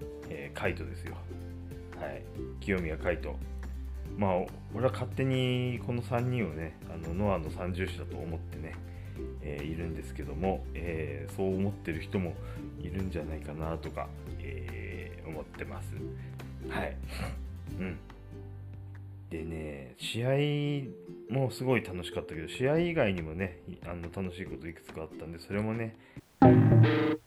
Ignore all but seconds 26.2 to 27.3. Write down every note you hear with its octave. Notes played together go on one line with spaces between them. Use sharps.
F2 B2 D#3 C4
A2 D#3
A#2
D#4 A4 A#4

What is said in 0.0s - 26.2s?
えー、カイトですよ。はい。清宮海斗まあ 俺は勝手にこの3人をねあのノアの三重士だと思ってね、えーいるんですけども、えーそう思ってる人もいるんじゃないかなとか、えー思ってます。はい。うん。でね試合もすごい楽しかったけど試合以外にもねあの楽しいこといくつかあったんでそれもね